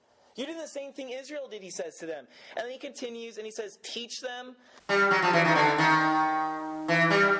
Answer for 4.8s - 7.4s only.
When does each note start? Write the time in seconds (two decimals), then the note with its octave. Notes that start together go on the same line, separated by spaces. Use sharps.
4.89 G3
5.11 F#3
5.22 F3
5.33 E3
5.45 D#3
5.55 D3
5.78 D#3
6.88 E3
7.10 G3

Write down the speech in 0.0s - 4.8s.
You're doing the same thing Israel did, he says to them. And then he continues and he says, Teach them